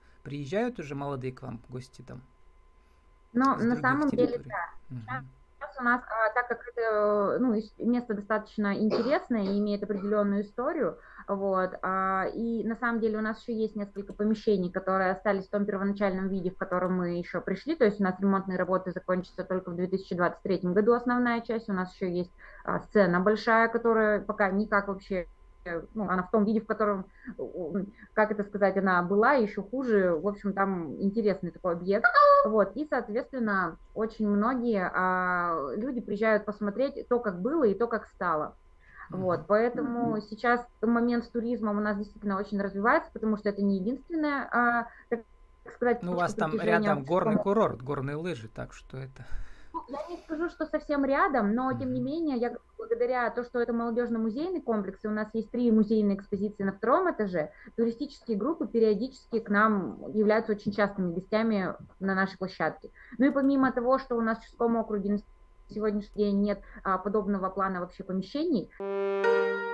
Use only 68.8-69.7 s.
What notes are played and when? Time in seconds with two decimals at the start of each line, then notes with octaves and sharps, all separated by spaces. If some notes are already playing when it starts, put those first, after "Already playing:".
Already playing: G3
69.24 A#4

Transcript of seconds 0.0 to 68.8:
Приезжают уже молодые к вам гости там? Но на самом территорий. деле, да. Угу. Сейчас у нас, а, так как это ну, место достаточно интересное и имеет определенную историю, вот, а, и на самом деле у нас еще есть несколько помещений, которые остались в том первоначальном виде, в котором мы еще пришли, то есть у нас ремонтные работы закончатся только в 2023 году основная часть, у нас еще есть а, сцена большая, которая пока никак вообще ну, она в том виде, в котором, как это сказать, она была, еще хуже. В общем, там интересный такой объект. Вот, и, соответственно, очень многие а, люди приезжают посмотреть то, как было, и то, как стало. Вот, поэтому сейчас момент с туризмом у нас действительно очень развивается, потому что это не единственное, а, так сказать, ну, у вас там рядом горный курорт, горные лыжи, так что это... Я не скажу, что совсем рядом, но тем не менее, я благодаря то, что это молодежно-музейный комплекс, и у нас есть три музейные экспозиции на втором этаже, туристические группы периодически к нам являются очень частыми гостями на нашей площадке. Ну и помимо того, что у нас в Ческом округе на сегодняшний день нет а, подобного плана вообще помещений.